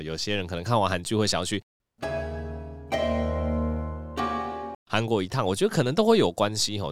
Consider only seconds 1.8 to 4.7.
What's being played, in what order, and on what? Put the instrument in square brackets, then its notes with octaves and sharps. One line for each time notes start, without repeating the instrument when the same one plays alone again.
[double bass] D#2 [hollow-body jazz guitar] C#3 E5 G#5
[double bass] D#2 [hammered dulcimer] A#2 C5 C6 [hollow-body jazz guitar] D#5 E5 G5
[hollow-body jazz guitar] A#3 F#4 G4 [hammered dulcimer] C#4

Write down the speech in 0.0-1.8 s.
有些人可能看完韩剧会想要去。